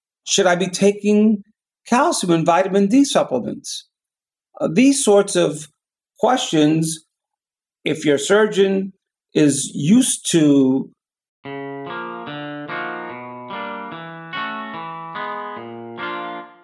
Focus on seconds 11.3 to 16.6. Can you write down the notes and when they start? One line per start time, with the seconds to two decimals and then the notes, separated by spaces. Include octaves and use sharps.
11.45 C#3
11.87 F3 A#3
12.27 D3
12.69 F3 A#3 D#4 F#4
13.10 B2
13.50 G3 A#3 D4
13.92 E3
14.33 A3 C#4 F#4
14.74 E3
15.15 G#3 B3
15.57 A#2
15.98 F3 A#3 D4 F4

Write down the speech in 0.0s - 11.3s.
Should I be taking calcium and vitamin D supplements? Uh, these sorts of questions, if your surgeon is used to